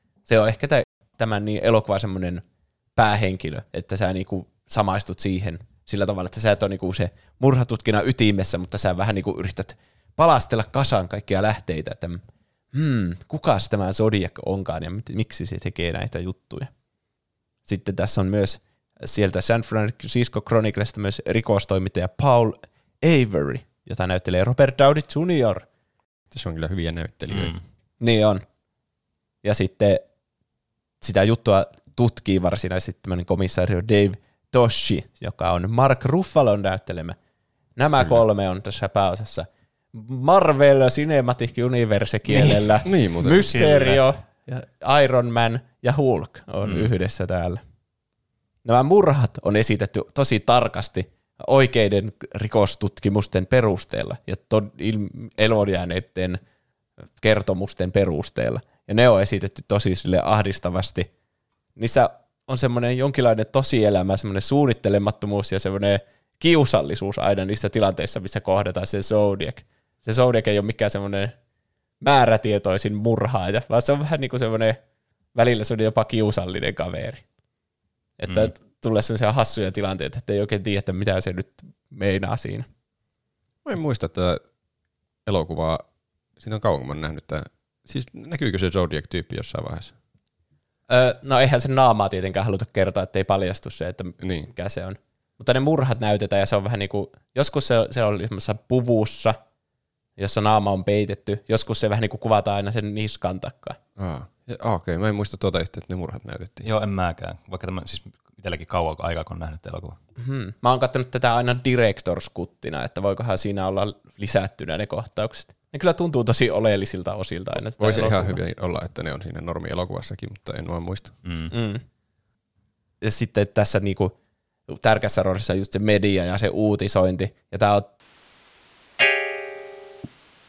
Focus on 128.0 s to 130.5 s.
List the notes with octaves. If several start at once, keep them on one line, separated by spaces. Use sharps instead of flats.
G4 G#4 C#5 D#5 F5